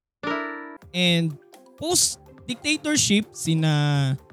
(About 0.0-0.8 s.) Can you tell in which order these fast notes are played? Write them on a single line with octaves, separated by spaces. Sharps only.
D4 A#4 E4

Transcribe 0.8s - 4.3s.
and post-dictatorship sina